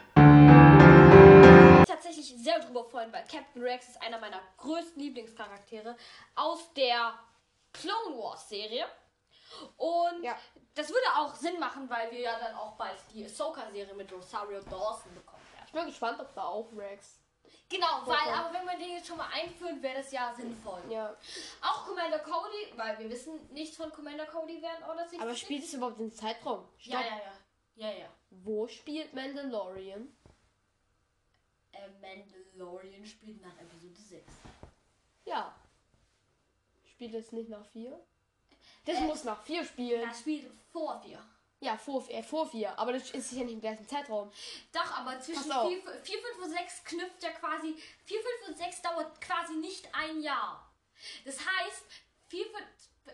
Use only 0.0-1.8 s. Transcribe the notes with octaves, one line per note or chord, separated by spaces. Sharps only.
D2 D3
E2 E3
G3
F2 F3
G2 G3
F2 F3